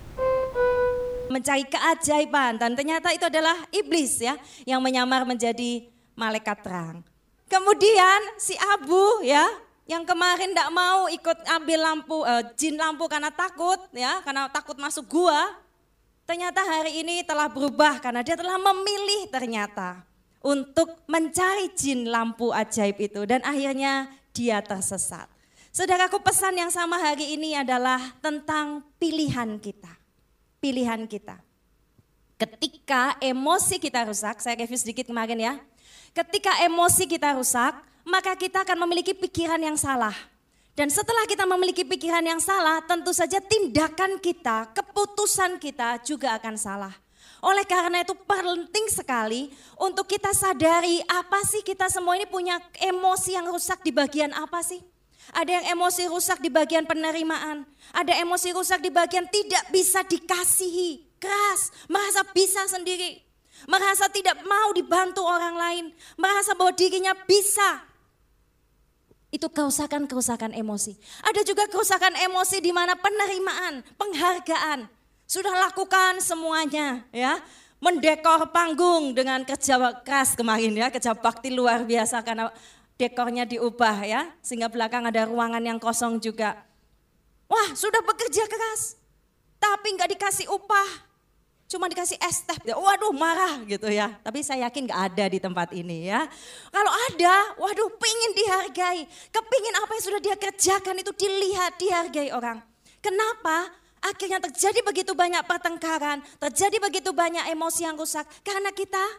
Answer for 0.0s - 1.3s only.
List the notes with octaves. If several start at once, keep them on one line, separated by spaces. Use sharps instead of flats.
C5
B4